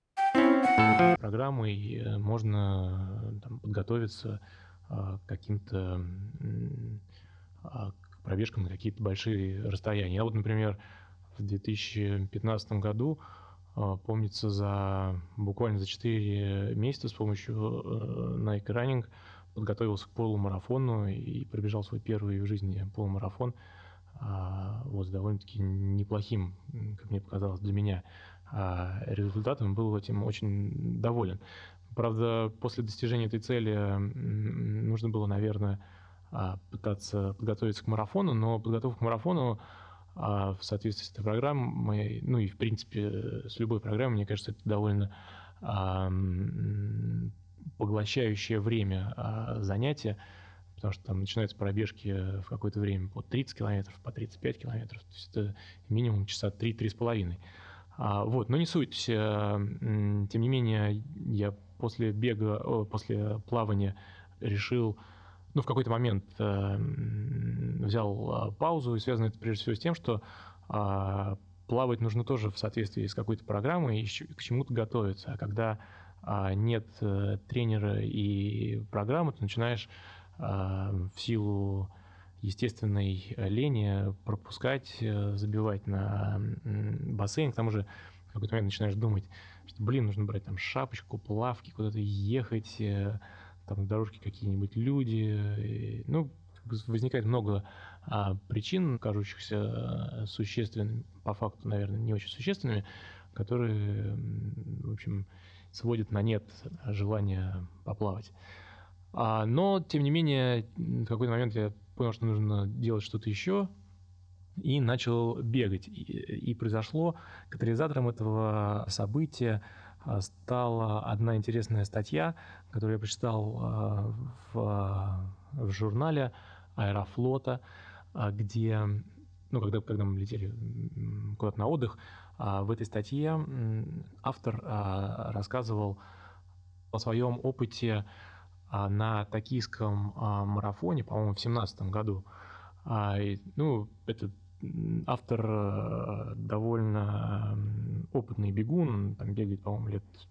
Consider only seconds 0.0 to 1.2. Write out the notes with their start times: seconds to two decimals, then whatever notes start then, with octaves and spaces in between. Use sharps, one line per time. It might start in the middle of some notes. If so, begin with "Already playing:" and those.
0.17 G5
0.35 C4 C#4 E4
0.63 F#5
0.78 A2 A4
0.99 F3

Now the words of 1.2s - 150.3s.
программой э, можно там, подготовиться каким-то к пробежкам на какие-то большие расстояния. Я вот, например, в 2015 году, помнится, за буквально за 4 месяца с помощью Nike Running подготовился к полумарафону и пробежал свой первый в жизни полумарафон а, вот с довольно-таки неплохим, как мне показалось, для меня а, результатом. Был этим очень доволен. Правда, после достижения этой цели нужно было, наверное, а, пытаться подготовиться к марафону, но подготовка к марафону в соответствии с этой программой, ну и в принципе с любой программой, мне кажется, это довольно поглощающее время а, занятия, потому что там начинаются пробежки в какое-то время по 30 километров, по 35 километров, то есть это минимум часа 3-3,5. А, вот, но не суть. А, тем не менее, я после бега, после плавания решил ну, в какой-то момент э, взял э, паузу, и связано это прежде всего с тем, что э, плавать нужно тоже в соответствии с какой-то программой и к чему-то готовиться. А когда э, нет э, тренера и программы, ты начинаешь э, в силу естественной лени пропускать, э, забивать на бассейн. К тому же в какой-то момент начинаешь думать, блин, нужно брать там шапочку, плавки, куда-то ехать, э, там на дорожке какие-нибудь люди. Ну, возникает много а, причин, кажущихся существенными, по факту, наверное, не очень существенными, которые, в общем, сводят на нет желание поплавать. А, но, тем не менее, в какой-то момент я понял, что нужно делать что-то еще, и начал бегать. И, и произошло катализатором этого события а, стала одна интересная статья, которую я прочитал а, в, в журнале Аэрофлота, а, где, ну, когда, когда мы летели куда-то на отдых, в этой статье автор рассказывал о своем опыте на токийском марафоне, по-моему, в семнадцатом году. Ну, это автор э, довольно опытный бегун, там бегает, по-моему, лет